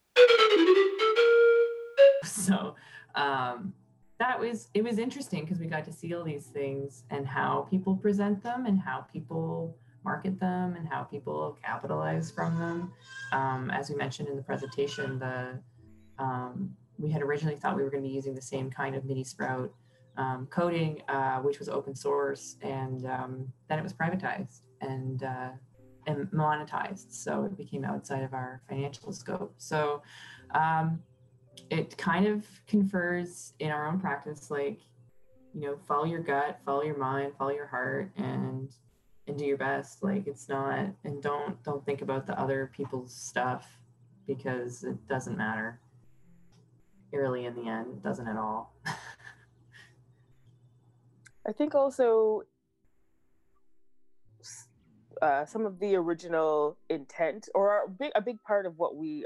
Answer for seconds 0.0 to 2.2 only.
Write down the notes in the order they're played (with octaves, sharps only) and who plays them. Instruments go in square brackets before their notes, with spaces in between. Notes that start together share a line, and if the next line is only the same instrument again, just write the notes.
[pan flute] B4
A#4
A4
G#4
E4
F#4
G4
A4
A#4
C#5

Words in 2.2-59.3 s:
So, um, that was it was interesting because we got to see all these things and how people present them and how people market them and how people capitalize from them. Um, as we mentioned in the presentation, the um, we had originally thought we were going to be using the same kind of MIDI Sprout um, coding, uh, which was open source, and um, then it was privatized and uh, and monetized, so it became outside of our financial scope. So um, it kind of confers in our own practice, like you know, follow your gut, follow your mind, follow your heart, and and do your best. Like it's not, and don't don't think about the other people's stuff because it doesn't matter really in the end. It doesn't at all. I think also uh, some of the original intent or a big, a big part of what we